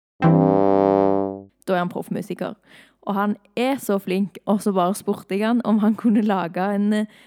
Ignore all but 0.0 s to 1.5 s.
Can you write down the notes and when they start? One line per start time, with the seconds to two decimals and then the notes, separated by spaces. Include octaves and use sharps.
0.22 G2 E3 C4